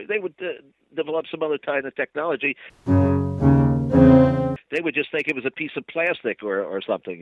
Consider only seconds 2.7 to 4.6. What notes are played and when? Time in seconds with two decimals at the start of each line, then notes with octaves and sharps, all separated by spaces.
2.86 F#2 C#3
3.39 D#2 C#3
3.92 E2 C#3 C4